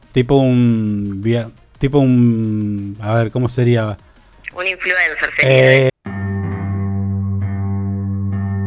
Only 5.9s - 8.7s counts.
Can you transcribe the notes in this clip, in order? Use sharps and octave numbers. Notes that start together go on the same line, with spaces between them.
G2
E2
G2
G2
G2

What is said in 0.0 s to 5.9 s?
Tipo un. Tipo un. A ver, ¿cómo sería? Un influencer sería.